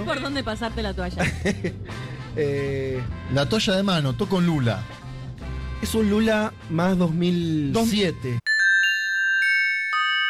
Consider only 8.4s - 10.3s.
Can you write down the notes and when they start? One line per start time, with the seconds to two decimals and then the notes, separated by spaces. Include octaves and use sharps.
8.47 A6
8.59 G6
8.83 F7
9.42 C#7
9.93 D#6